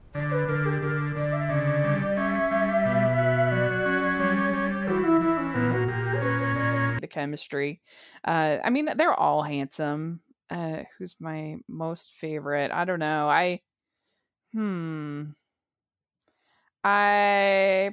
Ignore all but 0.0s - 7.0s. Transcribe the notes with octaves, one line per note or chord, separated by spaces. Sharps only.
D3 D5
B4
D3 A#4
G4
D3 A#4
D3 D5
E5
C#3 D5
G3
C#4 E5
G3
B2
F#4
F#3 D5
C#4
G3 C#5
G3
E3 F#4
E4
E3 E4
C#4
A#2 B3
F#4
A#2 G4
G4
C#5
C#4 B4
C#5
A#2 D5
C#5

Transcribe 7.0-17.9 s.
the chemistry. Uh I mean they're all handsome. Uh who's my most favorite? I don't know. I hmm I